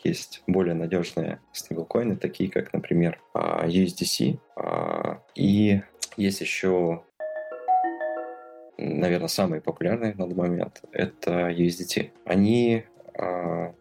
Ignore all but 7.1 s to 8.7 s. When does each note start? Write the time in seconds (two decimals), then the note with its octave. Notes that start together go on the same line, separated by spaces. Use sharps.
7.20 D#5
7.36 D#5
7.52 B4
7.68 F#5
7.84 E4
8.01 D#5
8.17 B4